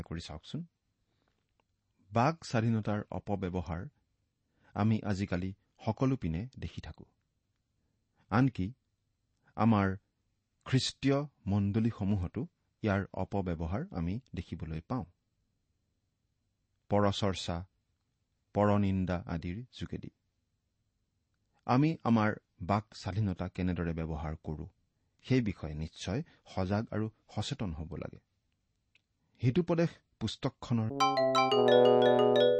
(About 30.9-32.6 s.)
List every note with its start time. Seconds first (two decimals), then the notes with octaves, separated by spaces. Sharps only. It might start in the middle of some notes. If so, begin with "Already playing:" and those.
Already playing: C#3
31.00 G5 C6 E6
31.17 C3 E5
31.35 G5 C6 E6
31.52 B2 G#4
31.68 B4 D5
31.85 G#4
32.02 B4 D5
32.19 G#4
32.36 B4 D5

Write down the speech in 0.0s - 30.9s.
কৰি চাওকচোন। বাক স্বাধীনতাৰ অপব্যৱহাৰ আমি আজিকালি সকলো পিনে দেখি থাকো। আনকি আমাৰ খ্ৰীষ্টীয় মণ্ডলীসমূহতো ইয়াৰ অপব্যৱহাৰ আমি দেখিবলৈ পাওঁ। পৰচৰ্চা পৰনিন্দা আদিৰ যোগেদি। আমি আমাৰ বাক স্বাধীনতা কেনেদৰে ব্যৱহাৰ কৰো? সেই বিষয়ে নিশ্চয় সজাগ আৰু সচেতন হ'ব লাগে। হিতুপদেশ পুস্তকখনৰ